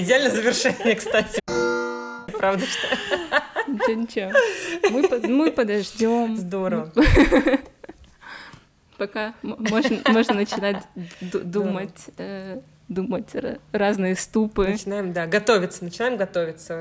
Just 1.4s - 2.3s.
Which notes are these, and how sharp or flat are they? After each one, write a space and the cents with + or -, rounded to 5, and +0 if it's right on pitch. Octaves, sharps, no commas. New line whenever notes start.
B3 -40 D4 +0 F4 +0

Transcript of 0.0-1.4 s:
идеальное завершение, кстати,